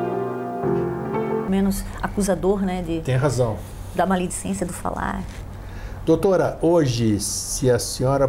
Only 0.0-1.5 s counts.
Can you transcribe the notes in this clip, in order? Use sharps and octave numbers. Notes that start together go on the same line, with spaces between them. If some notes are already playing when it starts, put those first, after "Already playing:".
Already playing: B1 B2 F4 G4
G4
D2 C3 F3
G4
A3 A4
A4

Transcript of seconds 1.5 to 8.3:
menos acusador né de tem razão da maledicência do falar. Doutora, hoje, se a senhora